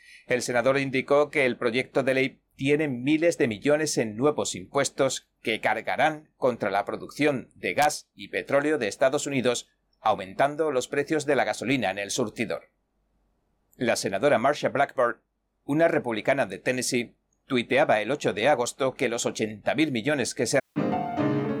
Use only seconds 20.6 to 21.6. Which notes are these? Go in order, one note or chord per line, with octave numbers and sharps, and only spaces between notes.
A#2 D#3 G3 G#3 A#3 C4
F5 F#5 A5
A#2 C#3 G#3 D4 D#4
A3 C#4